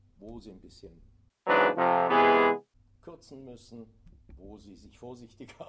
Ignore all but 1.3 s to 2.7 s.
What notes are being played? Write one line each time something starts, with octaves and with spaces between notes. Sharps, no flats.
E2 G#2 C#3 F#3 D4 B4
F2 C3 F3
C3 E3 G#3 B3 G#4